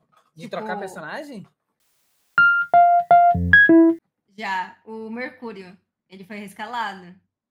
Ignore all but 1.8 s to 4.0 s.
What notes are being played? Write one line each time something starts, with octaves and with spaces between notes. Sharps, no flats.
F6
F5
F5
F2
G#6
E4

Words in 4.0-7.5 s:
Já. O Mercúrio. Ele foi rescalado.